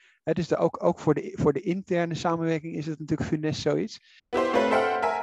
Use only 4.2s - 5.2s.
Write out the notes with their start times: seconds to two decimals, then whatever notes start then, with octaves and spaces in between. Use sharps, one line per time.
4.33 B3 E4 G4 C5
4.53 A3 C4 F4 A4 B4 C#5
4.70 A4 C5 E5 F#5 G5 F6
5.02 A#4 E5 G#5